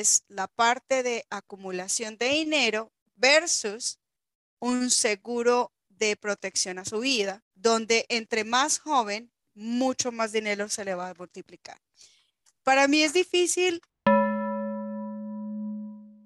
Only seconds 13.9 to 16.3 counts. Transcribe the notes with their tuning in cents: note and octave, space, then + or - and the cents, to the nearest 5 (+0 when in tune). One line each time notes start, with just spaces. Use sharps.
G#3 +30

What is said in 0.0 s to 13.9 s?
es la parte de acumulación de dinero versus un seguro de protección a su vida, donde entre más joven, mucho más dinero se le va a multiplicar. Para mí es difícil